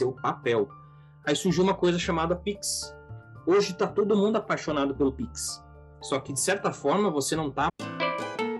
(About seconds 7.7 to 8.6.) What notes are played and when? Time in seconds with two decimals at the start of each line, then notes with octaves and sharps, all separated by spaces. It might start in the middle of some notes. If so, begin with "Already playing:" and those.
7.79 E3 C4 D4
8.00 E4 C5 D5
8.18 G#4 B4 G5
8.39 A#3 A4